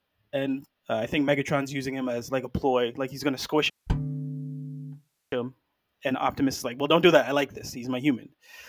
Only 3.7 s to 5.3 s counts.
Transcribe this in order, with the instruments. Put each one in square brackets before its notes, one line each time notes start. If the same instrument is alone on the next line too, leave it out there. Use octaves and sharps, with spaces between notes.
[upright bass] D3 C4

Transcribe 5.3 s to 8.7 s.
him. And Optimus is like, well, don't do that. I like this. He's my human.